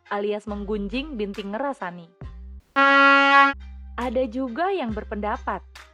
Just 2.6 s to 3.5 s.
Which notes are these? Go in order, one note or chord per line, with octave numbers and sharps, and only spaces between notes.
C#4